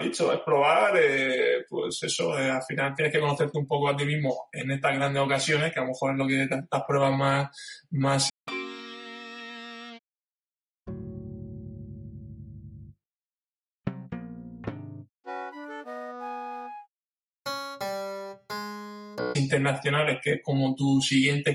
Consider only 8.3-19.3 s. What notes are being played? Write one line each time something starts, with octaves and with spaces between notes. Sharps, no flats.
A#3 C#4 F#4 D6 E6 A#6
G1 C#2 A2 F#3
C3 F#3 G3
A#1 F3 A#3 B3
G#2 C3 D#3 D4
C#4 F#4 B4
D4 B5
A4
B3 D#5
G#5
C#4
G3
G#3
B1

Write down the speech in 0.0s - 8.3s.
dicho, es probar, eh, pues eso, eh, al final tienes que conocerte un poco a ti mismo en estas grandes ocasiones, que a lo mejor es lo que estas pruebas más, más